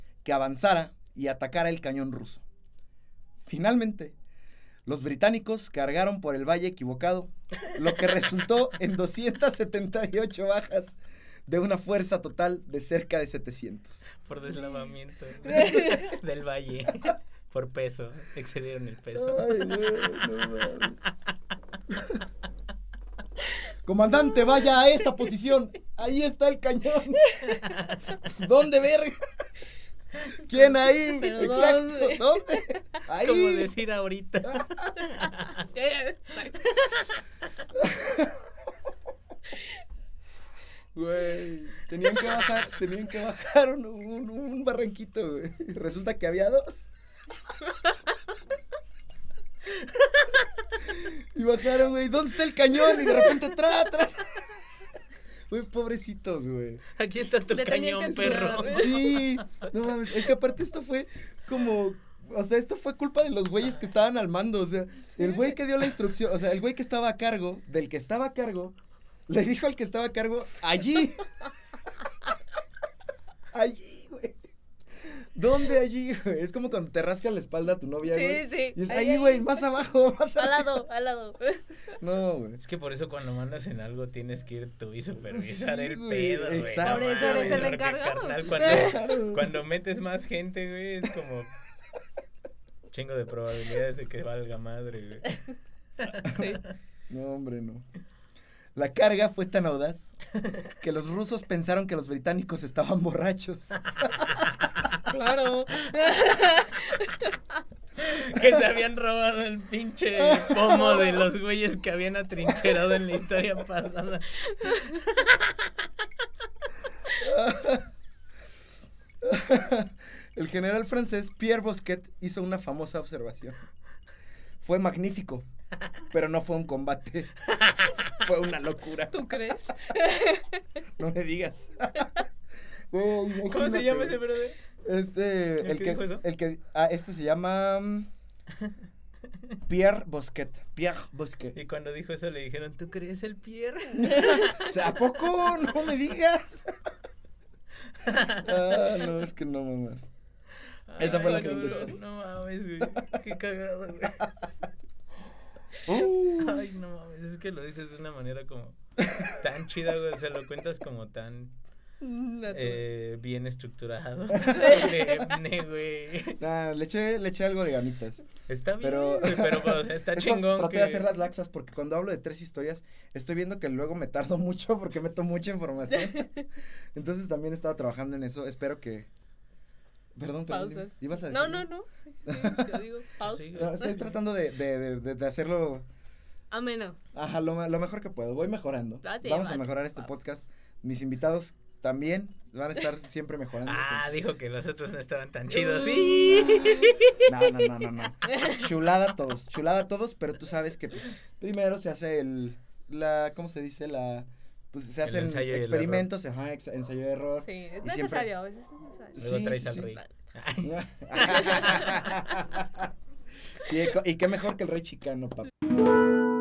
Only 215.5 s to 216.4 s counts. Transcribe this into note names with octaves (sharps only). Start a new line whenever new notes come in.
D#4
B3
A4
B4